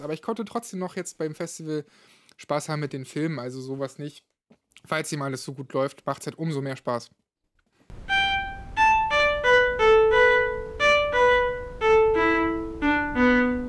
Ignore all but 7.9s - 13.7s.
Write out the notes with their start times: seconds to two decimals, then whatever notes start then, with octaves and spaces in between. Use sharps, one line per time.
8.10 G5
8.78 A5
9.11 D5
9.45 B4
9.80 A4
10.12 B4
10.80 D5
11.13 B4
11.82 A4
12.16 E4
12.82 D4
13.17 B3